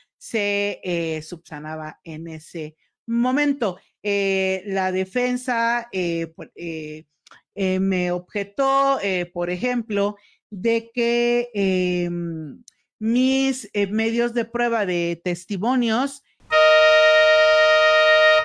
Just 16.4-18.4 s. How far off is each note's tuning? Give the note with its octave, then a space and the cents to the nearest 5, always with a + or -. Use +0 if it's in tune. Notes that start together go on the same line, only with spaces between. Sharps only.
A#4 -5 D#5 +0